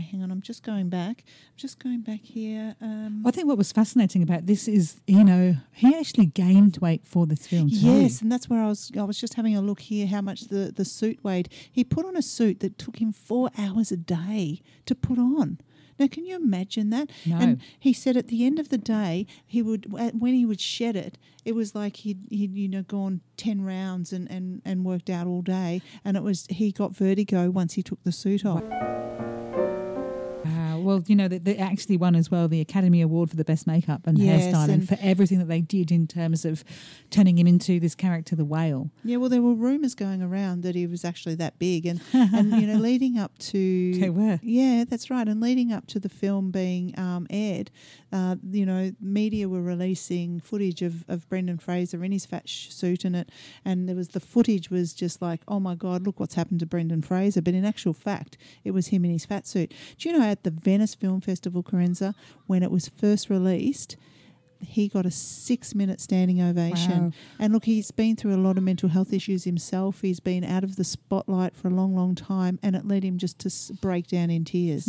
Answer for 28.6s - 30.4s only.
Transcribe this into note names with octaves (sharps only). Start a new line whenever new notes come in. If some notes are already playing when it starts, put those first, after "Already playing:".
Already playing: A3
F#5
A#2 D#5
A#2
C5
F#3 D5
C4